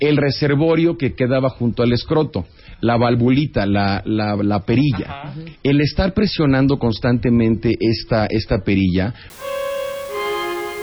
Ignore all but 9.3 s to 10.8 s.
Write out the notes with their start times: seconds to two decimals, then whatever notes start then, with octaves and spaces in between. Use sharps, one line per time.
9.42 C5 C#5
10.12 F4 G#4 C6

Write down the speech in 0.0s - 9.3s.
El reservorio que quedaba junto al escroto, la valvulita, la, la, la perilla. El estar presionando constantemente esta, esta perilla